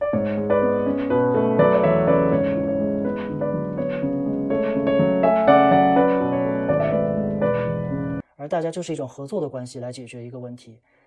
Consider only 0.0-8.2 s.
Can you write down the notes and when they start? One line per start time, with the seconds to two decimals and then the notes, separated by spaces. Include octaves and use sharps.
0.01 D5
0.13 G#2 C#5
0.37 G#3
0.50 B4 D5
0.62 B3
0.86 C#4
1.10 B2 B4
1.35 A3
1.59 F#3 B4 D5
1.75 D5
1.83 E2 C#5 E5
2.07 C#3 B4 D5
2.32 G#2 C#5
2.56 E3
2.68 C#5
2.80 G#3
3.05 B3 B4
3.29 D3
3.41 B4 D5
3.54 F#3
3.78 B3 C#5
4.02 C#3
4.26 G#3
4.50 A3 C#5
4.75 C#3
4.87 C#5
4.99 F#3
5.23 A3 E5 G#5
5.47 C#3 D5 F#5
5.71 F#3 D5 F#5
5.96 C#4 B4 D5
6.20 B2
6.32 C#5
6.45 A3
6.69 G#1 D5
6.80 E5
6.91 G#2 B4 D5
7.17 G#3
7.42 E1 B4 D5
7.66 E2
7.91 C#3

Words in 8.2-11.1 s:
而大家就是一种合作的关系来解决一个问题。